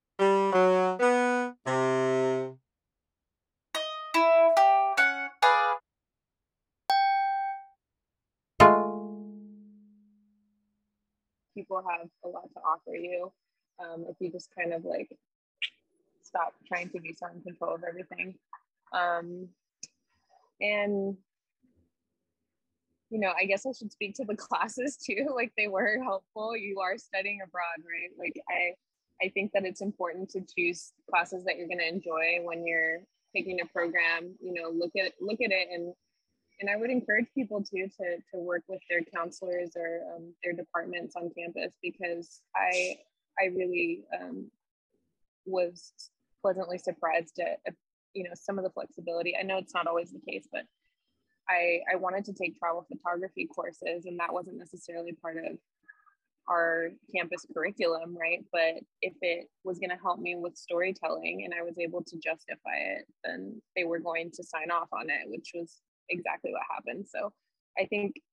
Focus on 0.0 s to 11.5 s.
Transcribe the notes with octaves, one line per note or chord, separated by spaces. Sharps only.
G3
F#3
B3
C3
D#5
E4
G4
C#4 F#5
G#4 B4 D5 F5
G5
G#3 A3 F4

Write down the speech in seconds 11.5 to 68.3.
people have a lot to offer you um, if you just kind of like stop trying to be so in control of everything. Um, and you know, I guess I should speak to the classes too. Like they were helpful. You are studying abroad, right? Like I, I think that it's important to choose classes that you're going to enjoy when you're taking a program. You know, look at look at it and and I would encourage people too to to work with their counselors or um, their departments on campus because I I really um, was pleasantly surprised at, at you know some of the flexibility. I know it's not always the case, but I I wanted to take travel photography courses, and that wasn't necessarily part of our campus curriculum, right? But if it was going to help me with storytelling and I was able to justify it, then they were going to sign off on it, which was exactly what happened. So I think